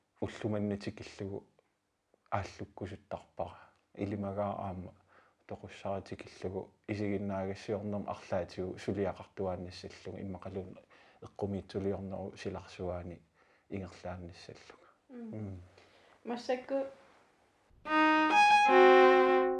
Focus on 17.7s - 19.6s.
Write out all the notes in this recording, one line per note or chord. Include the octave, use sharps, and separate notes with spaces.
D#4
G#5
C4 F#4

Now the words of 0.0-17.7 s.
уллуманнатикиллугу ааллуккусуттарпара. Илимагаа аама тоқуссаратикиллугу исигиннаагассиорнерм арлаатигу сулиақартуааннассаллугу иммақалуун эққумиитсулиорнеру силарсуаани ингерлааннассаллуга массакку